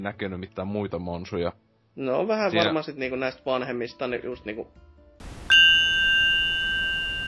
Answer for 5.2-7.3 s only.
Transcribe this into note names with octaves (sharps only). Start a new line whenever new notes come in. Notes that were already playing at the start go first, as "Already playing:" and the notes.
G6 F7 F#7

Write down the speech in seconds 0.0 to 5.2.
näkynyt mitään muita monsuja. No vähän siinä... varmaan sit niinku näistä vanhemmista, niin just niinku